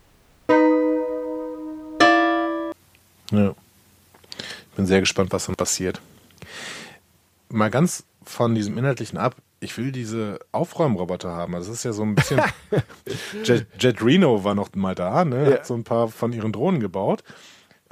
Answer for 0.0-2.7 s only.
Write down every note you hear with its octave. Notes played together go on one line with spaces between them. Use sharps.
D#4 B4
E4 D5 F5